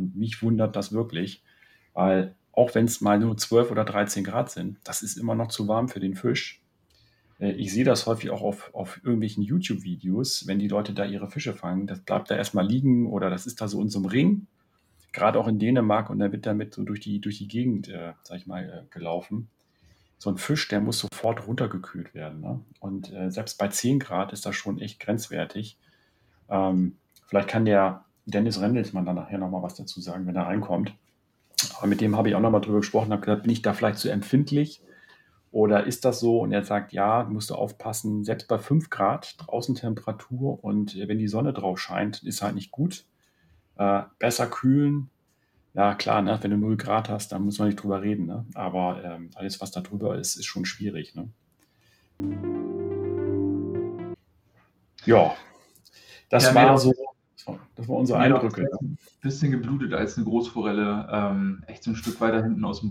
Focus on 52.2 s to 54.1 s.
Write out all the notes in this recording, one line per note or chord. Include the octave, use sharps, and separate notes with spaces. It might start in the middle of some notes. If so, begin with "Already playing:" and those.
Already playing: G2 F3 A3 D4 E4
G2 E4
F4
F3 A3 G4
G2 F4
G4
F3 A3 F4
D4
G2 E4
F3 A3
A2 F4
F3 E4